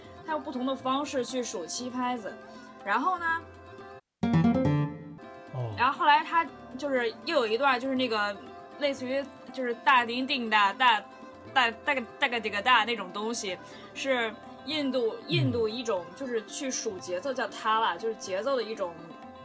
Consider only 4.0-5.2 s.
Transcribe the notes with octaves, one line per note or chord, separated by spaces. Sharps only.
A#3
E3
A#3
C4
D3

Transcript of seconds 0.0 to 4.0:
它有不同的方式去数七拍子，然后呢？